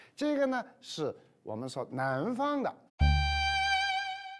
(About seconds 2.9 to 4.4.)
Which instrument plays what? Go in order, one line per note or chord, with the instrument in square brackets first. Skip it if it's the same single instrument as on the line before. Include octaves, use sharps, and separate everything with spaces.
[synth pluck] D2 [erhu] G5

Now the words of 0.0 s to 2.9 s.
这个呢是我们说南方的。